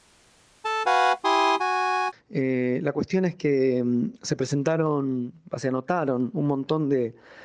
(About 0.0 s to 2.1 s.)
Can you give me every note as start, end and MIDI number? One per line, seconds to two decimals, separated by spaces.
0.65 0.83 69
0.65 0.83 81
0.86 1.12 66
0.86 1.12 71
0.86 1.12 77
0.86 1.12 78
0.86 1.12 80
1.24 1.55 64
1.24 1.55 67
1.24 1.55 80
1.24 1.55 84
1.24 1.55 87
1.60 2.08 66
1.60 2.08 80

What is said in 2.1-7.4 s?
eh, la cuestión es que mm, se presentaron, se anotaron un montón de